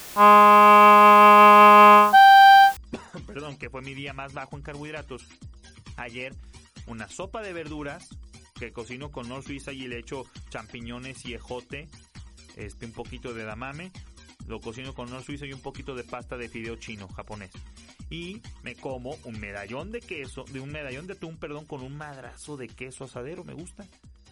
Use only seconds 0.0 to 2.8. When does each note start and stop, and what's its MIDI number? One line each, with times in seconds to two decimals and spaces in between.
0.19 2.08 56
2.14 2.66 79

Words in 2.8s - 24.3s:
perdón, que fue mi día más bajo en carbohidratos. Ayer, una sopa de verduras que cocino con nor suiza y le echo champiñones y ejote, este, un poquito de damame, lo cocino con nor suiza y un poquito de pasta de fideo chino, japonés. Y me como un medallón de queso, de un medallón de atún, perdón, con un madrazo de queso asadero, me gusta.